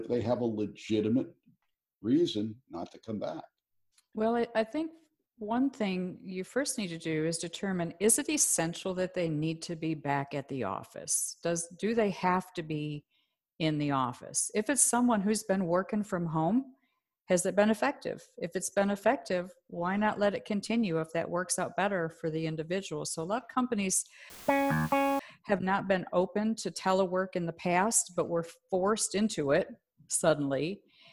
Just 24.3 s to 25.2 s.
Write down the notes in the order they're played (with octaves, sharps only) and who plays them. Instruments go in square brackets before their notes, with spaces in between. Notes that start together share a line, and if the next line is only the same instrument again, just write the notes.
[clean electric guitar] C#4
D#2
C#4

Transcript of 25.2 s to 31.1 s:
have not been open to telework in the past, but were forced into it suddenly